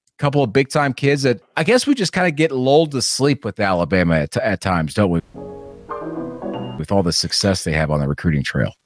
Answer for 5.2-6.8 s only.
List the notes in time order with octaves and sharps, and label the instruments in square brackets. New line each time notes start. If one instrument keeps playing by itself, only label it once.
[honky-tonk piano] F#1 G#4 C#5
G#4 A#4 D5 C6 D6 G6
E3 D#4 F#4 C#5
C3 B3 D#4 E4
G3 B3 E4 F#4 C#5 D5
B2 G3 E4 F5 A5 F7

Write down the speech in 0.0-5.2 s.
couple of big time kids that I guess we just kind of get lulled to sleep with Alabama at, at times, don't we?